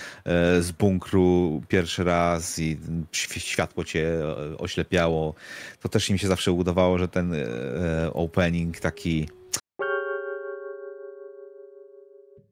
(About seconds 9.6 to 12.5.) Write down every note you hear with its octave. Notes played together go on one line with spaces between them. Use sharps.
G4 G#4 C#5 C#6 F6 G6